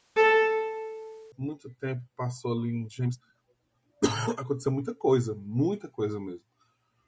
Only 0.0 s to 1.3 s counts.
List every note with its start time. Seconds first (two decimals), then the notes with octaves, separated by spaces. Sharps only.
0.16 A4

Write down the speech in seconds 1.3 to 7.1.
Muito tempo passou ali em Gêmeos. Aconteceu muita coisa, muita coisa mesmo.